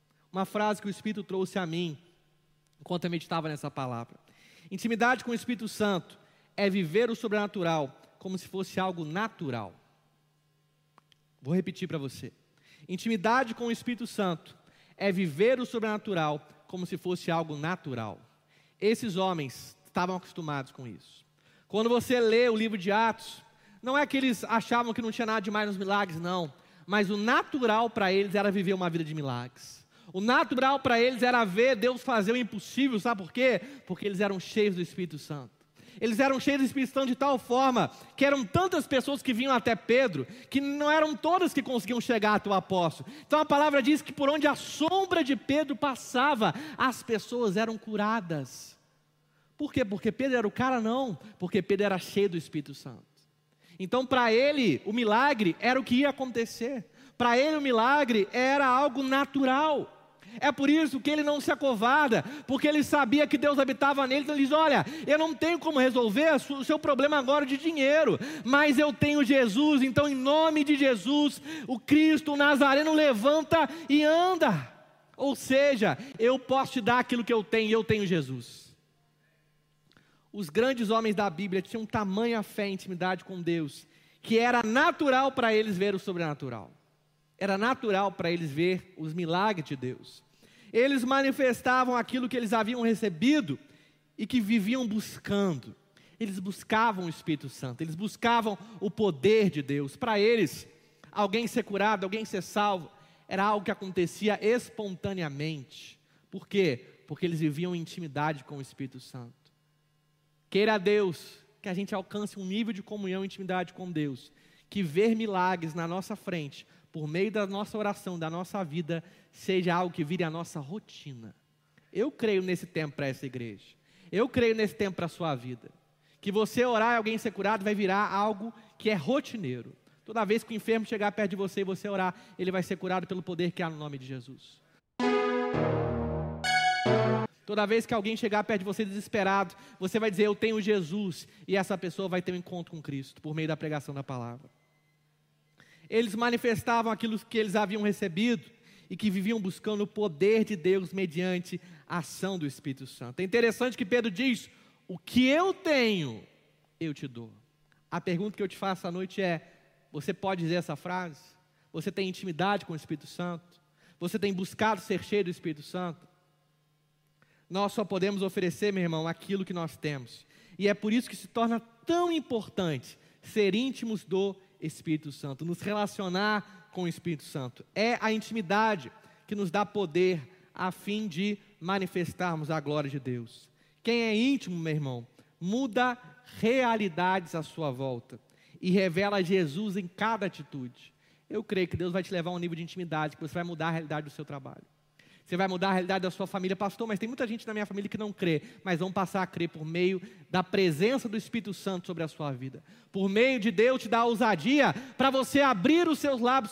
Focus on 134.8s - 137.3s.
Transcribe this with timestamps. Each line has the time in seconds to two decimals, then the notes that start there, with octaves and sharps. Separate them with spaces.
135.00 B3 G#4
135.53 D#2 A#2
136.44 F#5 F#6 G#6 C#7
136.86 B2 A3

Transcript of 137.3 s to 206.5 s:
Toda vez que alguém chegar perto de você desesperado, você vai dizer: Eu tenho Jesus, e essa pessoa vai ter um encontro com Cristo por meio da pregação da palavra. Eles manifestavam aquilo que eles haviam recebido, e que viviam buscando o poder de Deus mediante a ação do Espírito Santo. É interessante que Pedro diz: O que eu tenho, eu te dou. A pergunta que eu te faço à noite é: Você pode dizer essa frase? Você tem intimidade com o Espírito Santo? Você tem buscado ser cheio do Espírito Santo? Nós só podemos oferecer, meu irmão, aquilo que nós temos. E é por isso que se torna tão importante ser íntimos do Espírito Santo, nos relacionar com o Espírito Santo. É a intimidade que nos dá poder a fim de manifestarmos a glória de Deus. Quem é íntimo, meu irmão, muda realidades à sua volta e revela Jesus em cada atitude. Eu creio que Deus vai te levar a um nível de intimidade, que você vai mudar a realidade do seu trabalho. Você vai mudar a realidade da sua família, pastor, mas tem muita gente na minha família que não crê, mas vão passar a crer por meio da presença do Espírito Santo sobre a sua vida. Por meio de Deus te dar ousadia para você abrir os seus lábios.